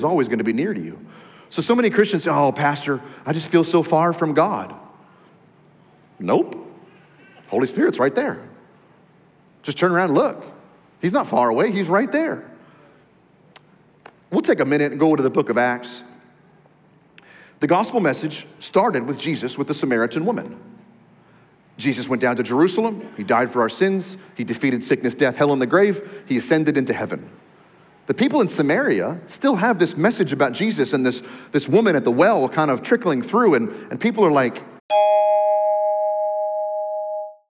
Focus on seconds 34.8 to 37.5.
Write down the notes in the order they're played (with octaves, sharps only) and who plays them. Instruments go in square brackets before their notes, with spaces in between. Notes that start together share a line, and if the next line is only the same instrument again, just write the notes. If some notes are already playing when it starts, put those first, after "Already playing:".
[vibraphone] D#5 G#5